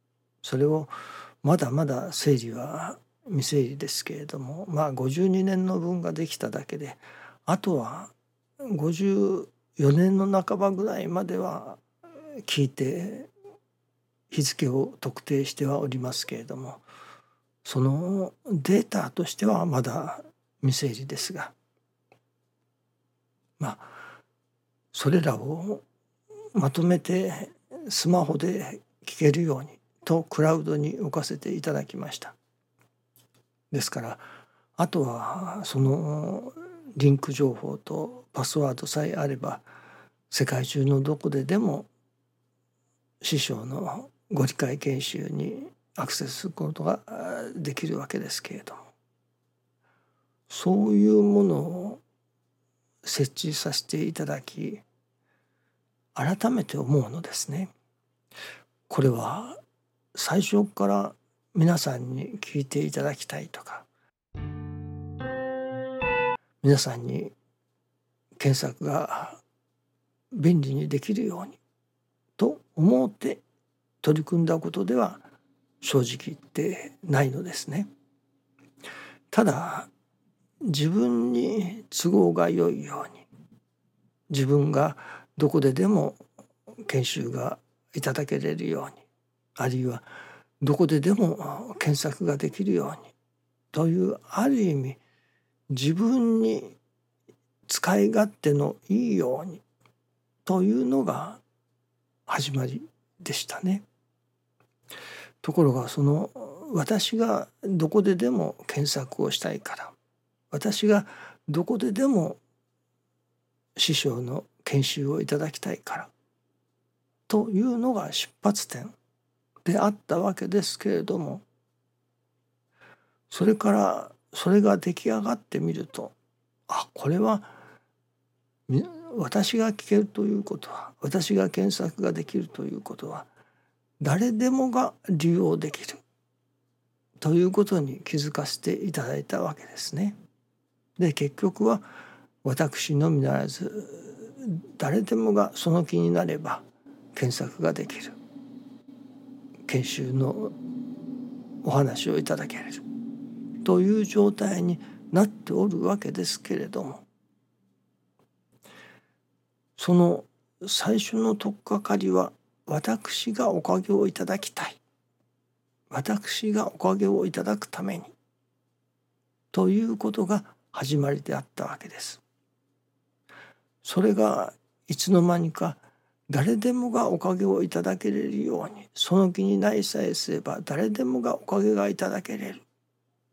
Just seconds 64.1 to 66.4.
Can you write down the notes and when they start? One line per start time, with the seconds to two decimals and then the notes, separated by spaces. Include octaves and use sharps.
64.34 F#2 D3 A3
65.20 B2 C4
66.02 C#3 F#3 B3 B4 A5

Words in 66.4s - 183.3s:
皆さんに検索が便利にできるようにと思って取り組んだことでは正直言ってないのですね。ただ自分に都合が良いように自分がどこででも研修がいただけれるようにあるいはどこででも検索ができるようにというある意味自分に使い勝手のいいようにというのが始まりでしたね。ところがその私がどこででも検索をしたいから私がどこででも師匠の研修をいただきたいからというのが出発点であったわけですけれどもそれからそれが出来上がってみるとあこれは私が聞けるということは私が検索ができるということは誰でもが利用できる。ということに気づかせていただいたわけですね。で結局は私のみならず誰でもがその気になれば検索ができる。研修のお話をいただける。という状態になっておるわけですけれども。その最初の取っかかりは私がおかげをいただきたい私がおかげをいただくためにということが始まりであったわけです。それがいつの間にか誰でもがおかげをいただけれるようにその気にないさえすれば誰でもがおかげがいただけれる